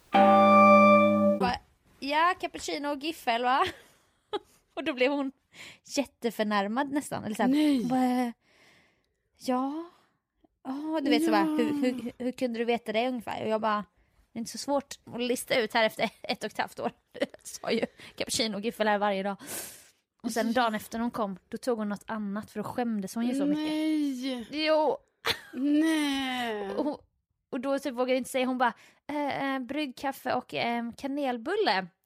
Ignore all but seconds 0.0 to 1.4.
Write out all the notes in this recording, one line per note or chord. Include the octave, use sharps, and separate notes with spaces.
G#2 D5 G5 D6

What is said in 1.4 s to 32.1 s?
bara, ja cappuccino och giffel va? och då blev hon jätteförnärmad nästan. Eller så här, bara, ja, ja du vet så bara, hur, hur, hur kunde du veta det ungefär? Och jag bara, det är inte så svårt att lista ut här efter ett och ett halvt år. Jag sa ju cappuccino och giffel här varje dag. Och sen dagen efter hon kom, då tog hon något annat för då skämdes hon ju så mycket. Nej. Jo, Nej. och, och då typ vågade jag inte säga, hon bara, eh, eh, bryggkaffe och eh, kanelbulle.